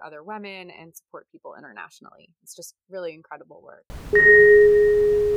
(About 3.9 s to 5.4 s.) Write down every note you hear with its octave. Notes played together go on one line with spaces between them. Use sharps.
G#4 A#6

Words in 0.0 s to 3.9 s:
other women and support people internationally. It's just really incredible work.